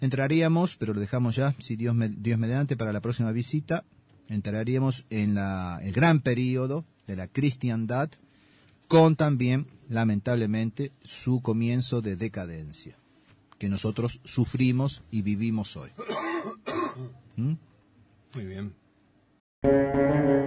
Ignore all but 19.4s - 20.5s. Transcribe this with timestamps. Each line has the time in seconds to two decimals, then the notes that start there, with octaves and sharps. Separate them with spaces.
19.64 C#3
19.94 C#3
20.09 D3
20.23 C#3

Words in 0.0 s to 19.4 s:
entraríamos, pero lo dejamos ya, si Dios, me- Dios mediante, para la próxima visita, entraríamos en la, el gran periodo de la cristiandad, con también, lamentablemente, su comienzo de decadencia, que nosotros sufrimos y vivimos hoy. ¿Mm? Muy bien.